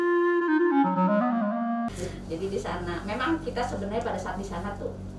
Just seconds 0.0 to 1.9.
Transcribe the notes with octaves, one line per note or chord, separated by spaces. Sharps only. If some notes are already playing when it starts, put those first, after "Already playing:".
Already playing: F4
F4
D#4
F4
C#4
F#3
F#3
G#3
B3
A#3
G#3
A#3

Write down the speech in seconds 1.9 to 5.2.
jadi di sana. Memang kita sebenarnya pada saat di sana tuh